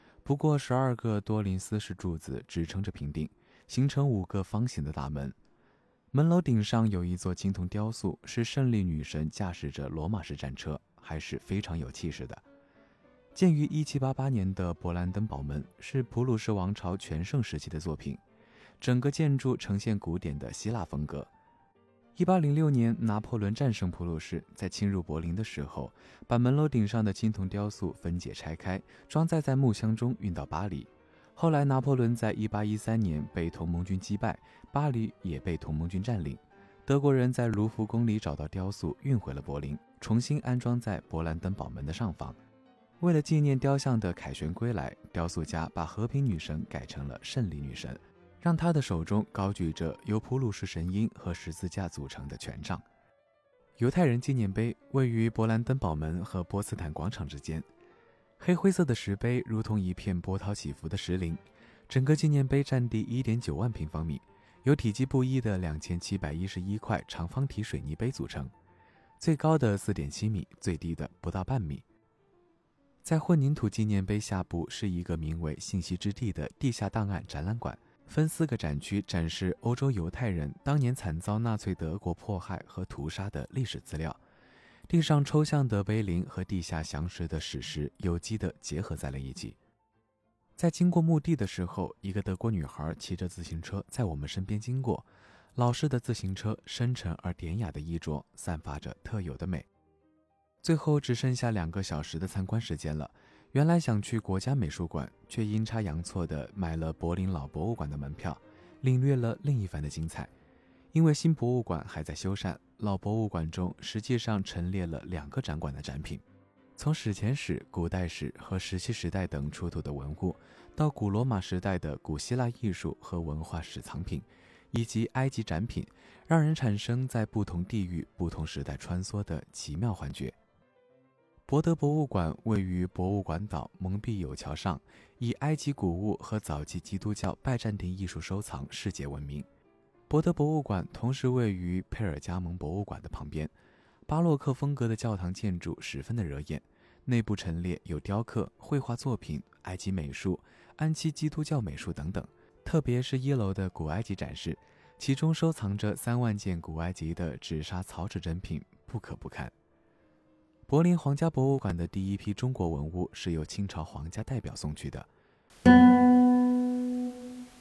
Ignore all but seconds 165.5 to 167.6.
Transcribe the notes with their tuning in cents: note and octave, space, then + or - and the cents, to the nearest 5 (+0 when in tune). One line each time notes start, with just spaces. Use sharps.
B3 +10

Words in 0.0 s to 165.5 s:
不过十二个多林斯式柱子支撑着平顶。形成五个方形的大门，门楼顶上有一座青铜雕塑，是胜利女神驾驶着罗马式战车，还是非常有气势的。建于1788年的勃兰登堡门是普鲁士王朝全盛时期的作品，整个建筑呈现古典的希腊风格。1806年，拿破仑战胜普鲁士，在侵入柏林的时候，把门楼顶上的青铜雕塑分解拆开，装载在木箱中运到巴黎。后来，拿破仑在1813年被同盟军击败，巴黎也被同盟军占领。德国人在卢浮宫里找到雕塑，运回了柏林，重新安装在勃兰登堡门的上方。为了纪念雕像的凯旋归来，雕塑家把和平女神改成了胜利女神，让她的手中高举着由普鲁士神鹰和十字架组成的权杖。犹太人纪念碑位于勃兰登堡门和波茨坦广场之间。黑灰色的石碑如同一片波涛起伏的石林。整个纪念碑占地一点九万平方米，由体积不一的两千七百一十一块长方体水泥碑组成，最高的四点七米，最低的不到半米。在混凝土纪念碑下部是一个名为“信息之地”的地下档案展览馆，分四个展区展示欧洲犹太人当年惨遭纳粹德国迫害和屠杀的历史资料。地上抽象的碑林和地下详实的史实有机地结合在了一起。在经过墓地的时候，一个德国女孩骑着自行车在我们身边经过。老式的自行车，深沉而典雅的衣着，散发着特有的美。最后只剩下两个小时的参观时间了。原来想去国家美术馆，却阴差阳错地买了柏林老博物馆的门票，领略了另一番的精彩。因为新博物馆还在修缮，老博物馆中实际上陈列了两个展馆的展品。从史前史、古代史和石器时代等出土的文物，到古罗马时代的古希腊艺术和文化史藏品，以及埃及展品，让人产生在不同地域、不同时代穿梭的奇妙幻觉。博德博物馆位于博物馆岛蒙必有桥上，以埃及古物和早期基督教拜占庭艺术收藏世界闻名。博德博物馆同时位于佩尔加蒙博物馆的旁边。巴洛克风格的教堂建筑十分的惹眼，内部陈列有雕刻、绘画作品、埃及美术、安息基督教美术等等。特别是一楼的古埃及展示，其中收藏着三万件古埃及的纸砂草纸珍品，不可不看。柏林皇家博物馆的第一批中国文物是由清朝皇家代表送去的。